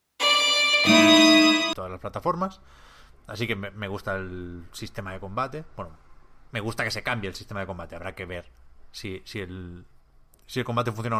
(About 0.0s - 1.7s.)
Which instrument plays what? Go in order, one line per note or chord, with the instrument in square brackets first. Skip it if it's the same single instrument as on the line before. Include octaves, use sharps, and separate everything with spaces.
[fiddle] D5
[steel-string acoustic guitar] A3 D#4 E5 [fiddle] E4 D#6